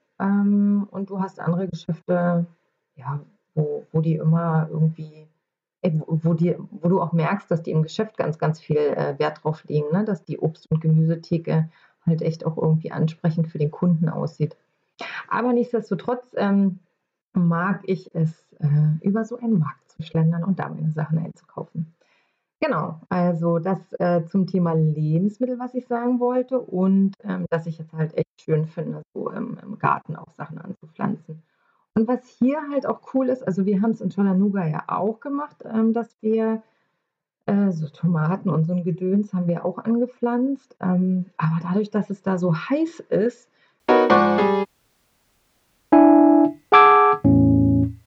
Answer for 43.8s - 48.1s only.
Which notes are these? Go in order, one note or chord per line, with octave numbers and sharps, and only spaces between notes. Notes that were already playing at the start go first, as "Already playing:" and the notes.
B3 D#4 F#4 A#4 B4 C#5
G#2 F3 C5 D5 F#5 C#6
G3 G#4
D4 E4 E5 G#5
G#4 F#5 A5 D6 E6 G#6
E2 A2 C#4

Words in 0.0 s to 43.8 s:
ähm, und du hast andere Geschäfte, ja, wo, wo die immer irgendwie, wo, die, wo du auch merkst, dass die im Geschäft ganz, ganz viel äh, Wert drauf legen, ne? dass die Obst- und Gemüsetheke halt echt auch irgendwie ansprechend für den Kunden aussieht. Aber nichtsdestotrotz ähm, mag ich es, äh, über so einen Markt zu schlendern und da meine Sachen einzukaufen. Genau, also das äh, zum Thema Lebensmittel, was ich sagen wollte und ähm, dass ich es halt echt schön finde, so im, im Garten auch Sachen anzupflanzen. Und was hier halt auch cool ist, also wir haben es in Chattanooga ja auch gemacht, ähm, dass wir äh, so Tomaten und so ein Gedöns haben wir auch angepflanzt. Ähm, aber dadurch, dass es da so heiß ist,